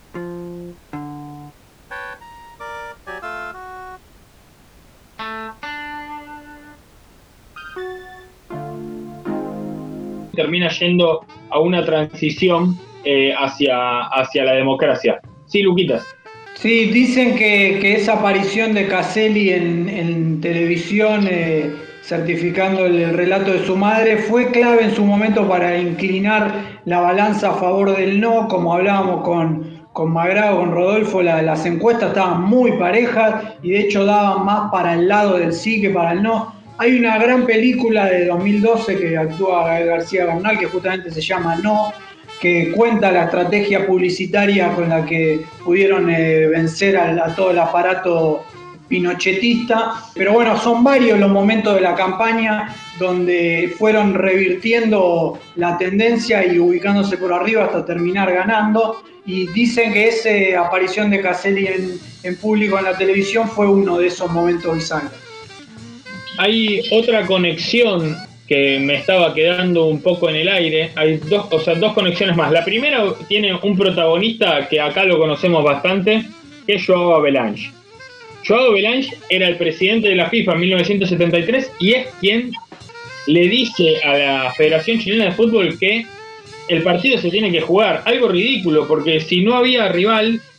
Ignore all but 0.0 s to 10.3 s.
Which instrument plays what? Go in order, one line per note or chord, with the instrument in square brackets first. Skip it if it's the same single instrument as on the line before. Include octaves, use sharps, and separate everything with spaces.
[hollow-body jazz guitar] F3
D3
[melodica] B4 C#5 G5 A5
A#5
A#4 D5 D6
F#3 G4 D5 G#5
A3 F4 F5 E6
F#4
[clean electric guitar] A3
D4
[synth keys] D#6 F6 G6
F#4 A6
D3 A3 F4
D#3 G#3 C4 D#4 F4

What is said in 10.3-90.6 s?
termina yendo a una transición eh, hacia, hacia la democracia. Sí, Luquitas. Sí, dicen que, esa aparición de Caselli en, televisión eh, certificando el relato de su madre fue clave en su momento para inclinar la balanza a favor del no, como hablábamos con, con Magrado, con Rodolfo, las encuestas estaban muy parejas y de hecho daban más para el lado del sí que para el no. Hay una gran película de 2012 que actúa Gael García Bernal que justamente se llama No, que cuenta la estrategia publicitaria con la que pudieron eh, vencer a, todo el aparato pinochetista. Pero bueno, son varios los momentos de la campaña donde fueron revirtiendo la tendencia y ubicándose por arriba hasta terminar ganando y dicen que esa aparición de Caselli en, público en la televisión fue uno de esos momentos bizarros. Hay otra conexión que me estaba quedando un poco en el aire. Hay dos, o sea, dos conexiones más. La primera tiene un protagonista que acá lo conocemos bastante, que es Joao Avalanche. Joao Avalanche era el presidente de la FIFA en 1973 y es quien le dice a la Federación Chilena de Fútbol que el partido se tiene que jugar. Algo ridículo, porque si no había rival,